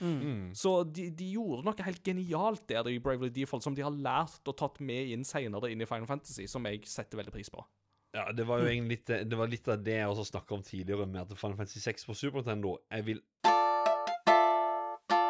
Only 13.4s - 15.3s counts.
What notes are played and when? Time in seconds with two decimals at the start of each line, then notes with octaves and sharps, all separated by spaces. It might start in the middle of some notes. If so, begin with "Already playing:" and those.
13.44 F4 A4 D5 A5
13.86 E5
14.07 F5
14.27 F4 A4 D5 E5
15.10 F4 A4 D5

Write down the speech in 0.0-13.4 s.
Mm. Så de, de gjorde noe helt genialt der i Bravely Default, som de har lært og tatt med inn senere inn i Final Fantasy, som jeg setter veldig pris på. Ja, det var jo egentlig litt, det var litt av det jeg også snakka om tidligere, med at Final Fantasy 6 på Super Nintendo Jeg vil